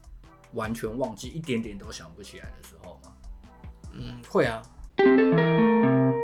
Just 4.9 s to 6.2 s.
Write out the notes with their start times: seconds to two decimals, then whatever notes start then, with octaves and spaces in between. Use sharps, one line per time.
4.99 G4
5.06 C4
5.18 A4
5.32 E3
5.38 A#4
5.58 A3
5.83 C3